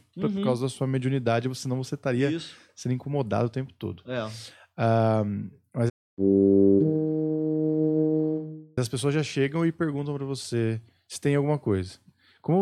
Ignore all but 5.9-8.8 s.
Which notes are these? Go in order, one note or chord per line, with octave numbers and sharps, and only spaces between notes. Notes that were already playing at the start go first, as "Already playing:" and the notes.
G2
D#3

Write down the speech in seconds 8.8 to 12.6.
as pessoas já chegam e perguntam para você se tem alguma coisa. Como